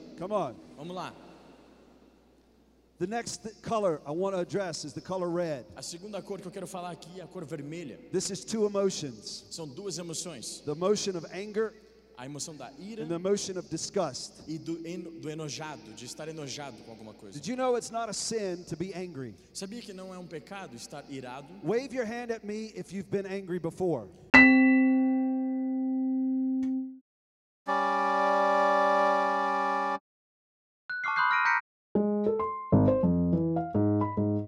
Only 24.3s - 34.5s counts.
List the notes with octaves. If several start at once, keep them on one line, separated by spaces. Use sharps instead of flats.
C4 B6 E7
G3 C#4 D5
F#6
A5 C#6 D6 F6 C7
B5 C6 D#6 F#6 G6 C7
F6 A#6 D7 D#7
A#5 G6 A#6 B6 C#7 D7
G#3
A4
C6
G#1
C5
F2
E3
F5
G#2
B5
G#2